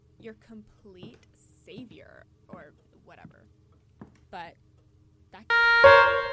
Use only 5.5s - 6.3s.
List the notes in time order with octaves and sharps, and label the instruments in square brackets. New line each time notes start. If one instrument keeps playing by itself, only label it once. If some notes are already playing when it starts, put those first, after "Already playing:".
Already playing: [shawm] A#4
[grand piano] A#4 C#5 [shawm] C5